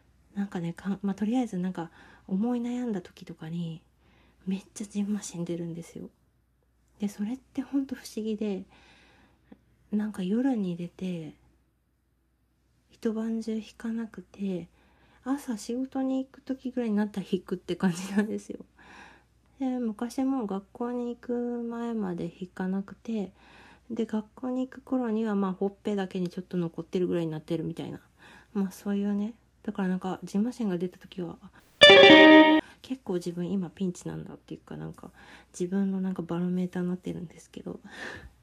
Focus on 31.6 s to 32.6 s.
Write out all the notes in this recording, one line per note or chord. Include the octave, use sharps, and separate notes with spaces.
D5
G4
C#5
G4
D#4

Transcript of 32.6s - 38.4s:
結構自分今ピンチなんだっていうかなんか、自分のなんかバロメーターになってるんですけど、